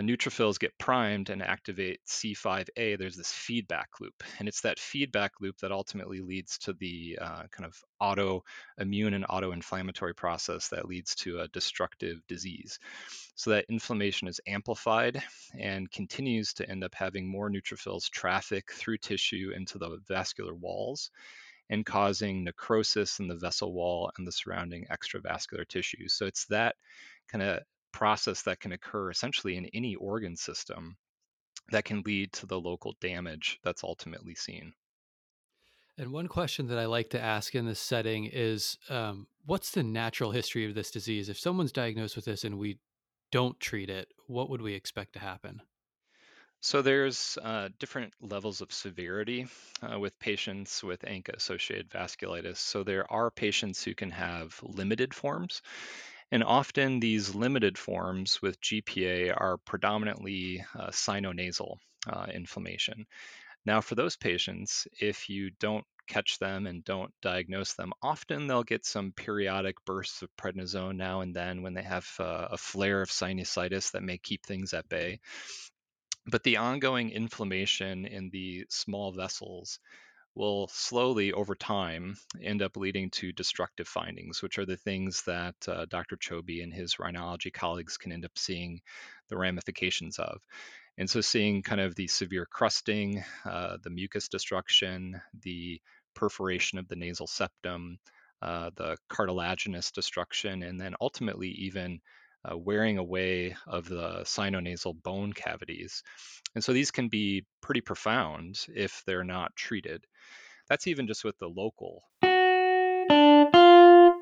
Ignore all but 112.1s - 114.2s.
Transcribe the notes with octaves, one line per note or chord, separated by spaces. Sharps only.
F#4
D4
F4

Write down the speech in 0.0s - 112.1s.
neutrophils get primed and activate C5a, there's this feedback loop. And it's that feedback loop that ultimately leads to the uh, kind of autoimmune and autoinflammatory process that leads to a destructive disease. So that inflammation is amplified and continues to end up having more neutrophils traffic through tissue into the vascular walls and causing necrosis in the vessel wall and the surrounding extravascular tissue. So it's that kind of process that can occur essentially in any organ system that can lead to the local damage that's ultimately seen. And one question that I like to ask in this setting is um, what's the natural history of this disease? If someone's diagnosed with this and we don't treat it, what would we expect to happen? So there's uh, different levels of severity uh, with patients with ANCA-associated vasculitis. So there are patients who can have limited forms, and often these limited forms with GPA are predominantly uh, sinonasal uh, inflammation. Now, for those patients, if you don't catch them and don't diagnose them, often they'll get some periodic bursts of prednisone now and then when they have uh, a flare of sinusitis that may keep things at bay. But the ongoing inflammation in the small vessels will slowly over time end up leading to destructive findings, which are the things that uh, Dr. Choby and his rhinology colleagues can end up seeing the ramifications of. And so, seeing kind of the severe crusting, uh, the mucus destruction, the perforation of the nasal septum, uh, the cartilaginous destruction, and then ultimately even uh, wearing away of the sinonasal bone cavities. And so these can be pretty profound if they're not treated. That's even just with the local